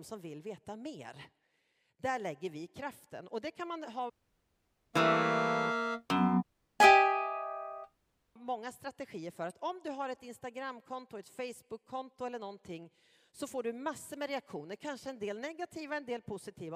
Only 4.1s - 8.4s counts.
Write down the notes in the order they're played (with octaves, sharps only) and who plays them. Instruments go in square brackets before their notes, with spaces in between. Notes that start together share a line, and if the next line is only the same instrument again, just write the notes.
[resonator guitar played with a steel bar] E3 G3 A3 [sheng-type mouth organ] A#3 E5 F5
[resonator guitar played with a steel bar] F#2 [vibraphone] F#3 B3
[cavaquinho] G4 D#5 E5 G#5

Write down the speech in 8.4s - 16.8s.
många strategier för. Att om du har ett Instagramkonto, ett Facebookkonto eller någonting så får du massor med reaktioner, kanske en del negativa, en del positiva.